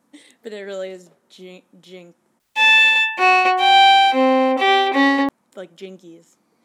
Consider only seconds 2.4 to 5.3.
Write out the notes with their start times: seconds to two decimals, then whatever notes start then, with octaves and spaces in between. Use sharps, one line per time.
2.57 A5
3.18 F#4
3.59 G5
4.14 C4
4.58 G4
4.94 C#4